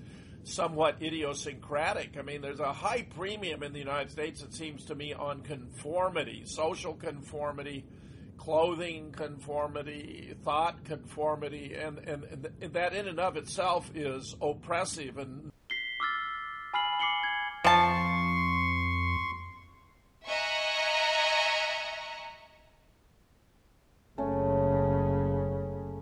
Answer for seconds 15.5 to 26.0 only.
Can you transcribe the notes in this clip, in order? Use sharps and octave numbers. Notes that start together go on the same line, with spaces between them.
B6 C7 G7
D6 E6 F6 A6
G#5 B5 F6 C7 F#7
D6 C7 C#7 F#7 G7
G#6
F2 F3 A5 C6 C#6
D#5 E5 G#5 A#5 C#6 F#6
F#1 C#3 A3 C#4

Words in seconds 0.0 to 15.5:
somewhat idiosyncratic, I mean, there's a high premium in the United States, it seems to me, on conformity, social conformity, clothing conformity, thought conformity, and, and, and that in and of itself is oppressive and